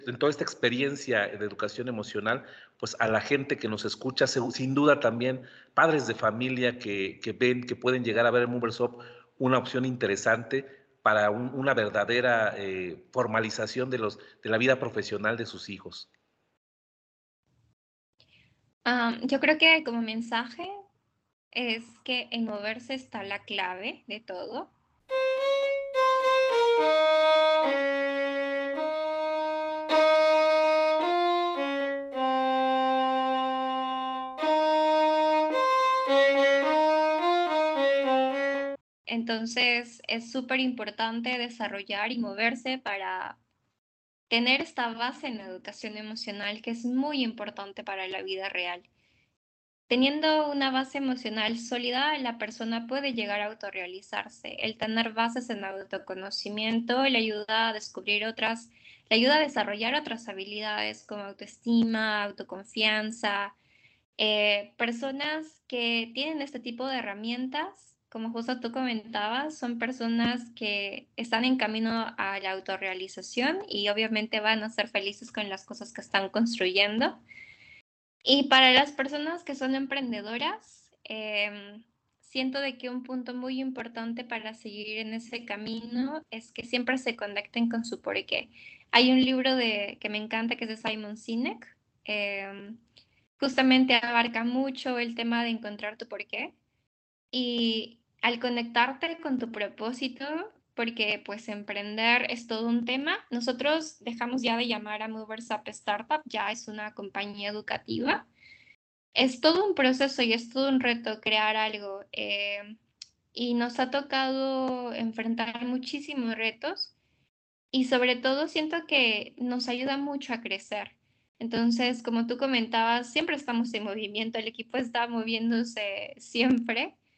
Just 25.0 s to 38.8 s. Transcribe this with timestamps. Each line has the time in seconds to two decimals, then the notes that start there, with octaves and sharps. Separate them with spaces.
25.10 C5
25.39 C#5
25.94 C5
26.22 C5
26.51 A#4
26.79 D#4
27.64 C#4
28.76 D#4
29.89 D#4
31.01 F4
31.57 C#4
32.14 C4
34.39 D#4
35.52 C5
36.08 C#4
36.36 C#4
36.63 D#4
37.20 F4
37.48 D#4
37.76 C#4
38.05 C4
38.32 C#4